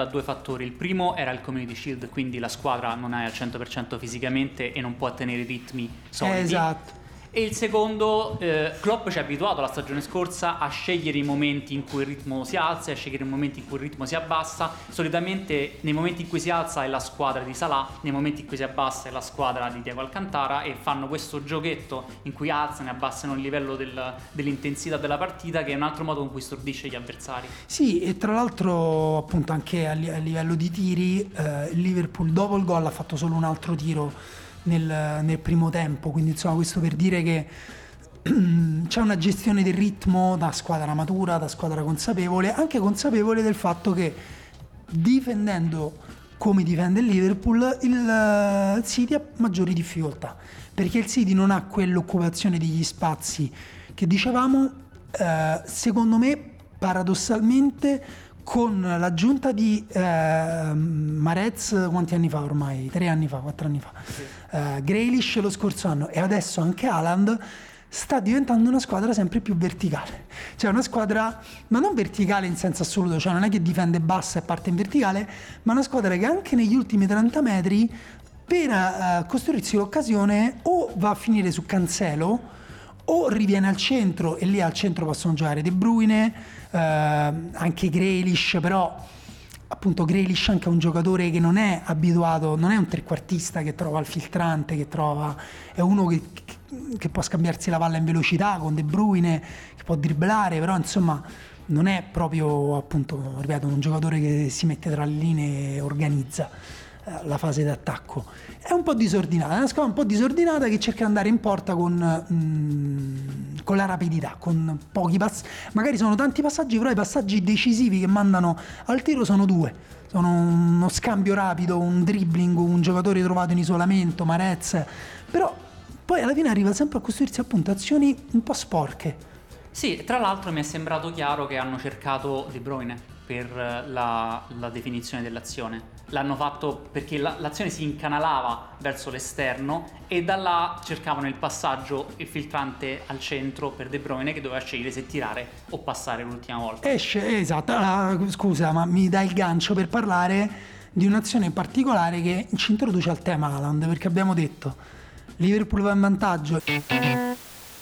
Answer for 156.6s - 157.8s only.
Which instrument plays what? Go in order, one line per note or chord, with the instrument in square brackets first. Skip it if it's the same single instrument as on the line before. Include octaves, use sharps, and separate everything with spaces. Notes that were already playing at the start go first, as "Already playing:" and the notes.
[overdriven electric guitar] D3
[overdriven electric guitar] C3 [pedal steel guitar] B3
[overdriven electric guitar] D3
C3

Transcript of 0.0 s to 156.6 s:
due fattori. Il primo era il Community Shield, quindi la squadra non è al 100% fisicamente e non può tenere i ritmi solidi. Esatto e il secondo, eh, Klopp ci ha abituato la stagione scorsa a scegliere i momenti in cui il ritmo si alza e a scegliere i momenti in cui il ritmo si abbassa. Solitamente nei momenti in cui si alza è la squadra di Salah, nei momenti in cui si abbassa è la squadra di Diego Alcantara e fanno questo giochetto in cui alzano e abbassano il livello del, dell'intensità della partita che è un altro modo con cui stordisce gli avversari. Sì, e tra l'altro appunto anche a, livello di tiri eh, Liverpool dopo il gol ha fatto solo un altro tiro nel, nel primo tempo, quindi insomma questo per dire che c'è una gestione del ritmo da squadra matura, da squadra consapevole, anche consapevole del fatto che difendendo come difende il Liverpool, il City ha maggiori difficoltà, perché il City non ha quell'occupazione degli spazi che dicevamo, eh, secondo me paradossalmente con l'aggiunta di eh, Marez quanti anni fa ormai? Tre anni fa, quattro anni fa. Sì. Eh, Grealish lo scorso anno e adesso anche Haaland sta diventando una squadra sempre più verticale. Cioè una squadra, ma non verticale in senso assoluto, cioè non è che difende bassa e parte in verticale, ma una squadra che anche negli ultimi 30 metri per uh, costruirsi l'occasione o va a finire su Cancelo o riviene al centro e lì al centro possono giocare De Bruyne, eh, anche Grealish, però appunto Grealish anche è un giocatore che non è abituato, non è un trequartista che trova il filtrante, che trova, è uno che, che può scambiarsi la palla in velocità con De Bruyne, che può dribblare, però insomma non è proprio appunto, ripeto, un giocatore che si mette tra le linee e organizza. Eh, la fase d'attacco. È un po' disordinata, è una squadra un po' disordinata che cerca di andare in porta con, mm, con la rapidità, con pochi passi. Magari sono tanti passaggi, però i passaggi decisivi che mandano al tiro sono due. Sono uno scambio rapido, un dribbling, un giocatore trovato in isolamento, Marez. Però poi alla fine arriva sempre a costruirsi appunto azioni un po' sporche. Sì, tra l'altro mi è sembrato chiaro che hanno cercato De Bruyne per la, la definizione dell'azione. L'hanno fatto perché la, l'azione si incanalava verso l'esterno e da là cercavano il passaggio, il filtrante al centro per De Bruyne che doveva scegliere se tirare o passare l'ultima volta. Esce, esatto. Allora, scusa, ma mi dai il gancio per parlare di un'azione particolare che ci introduce al tema Haaland, perché abbiamo detto Liverpool va in vantaggio